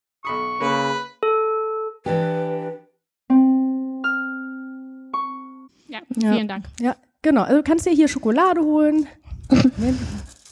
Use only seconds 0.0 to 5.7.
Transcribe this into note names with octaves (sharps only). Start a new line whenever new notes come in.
B1 B5 C#6 D#6
C#3 A#3 B4
A4
E3 D4 G4 B4
C4
F6
C#6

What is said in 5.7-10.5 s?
Ja, Ja. vielen Dank. Ja, genau. Also du kannst dir hier Schokolade holen. Moment.